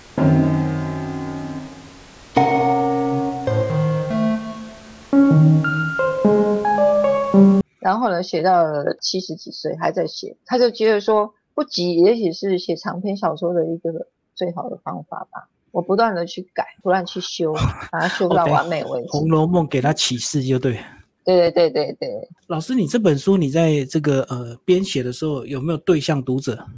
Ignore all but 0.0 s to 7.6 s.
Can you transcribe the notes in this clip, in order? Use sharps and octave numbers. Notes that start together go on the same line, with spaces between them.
F#2 D#3 C4
C3 C#4 A#4 F#5
A2 C5
D#3
A3
C#4
D#3
F6
C5
G#3
G#5
D5
C#5
G3